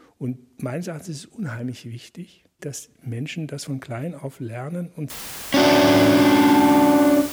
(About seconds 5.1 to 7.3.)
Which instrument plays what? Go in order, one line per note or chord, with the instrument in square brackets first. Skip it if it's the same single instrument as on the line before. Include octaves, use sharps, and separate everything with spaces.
[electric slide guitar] C#4 D4 F#4